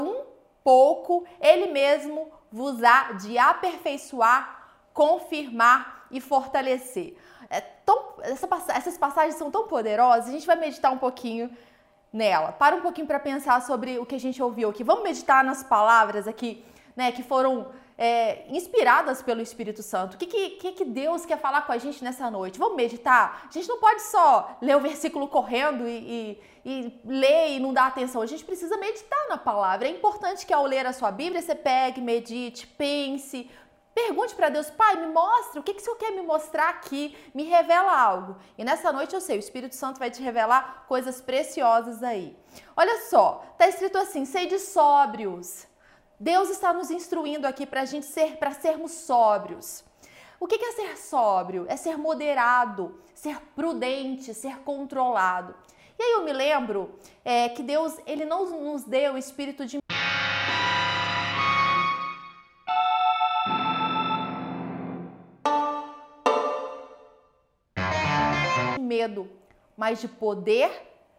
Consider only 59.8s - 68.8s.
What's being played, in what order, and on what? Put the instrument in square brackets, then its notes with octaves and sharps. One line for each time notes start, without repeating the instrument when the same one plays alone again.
[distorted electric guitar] F3 C#4
[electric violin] B5
C#6 D#6
[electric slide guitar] F#5 [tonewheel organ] A5 E6
[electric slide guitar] G2 C3 F3
[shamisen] D4
A4 C5 D5
[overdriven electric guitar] F#2
D#4
D3
D2
F4
C5
B2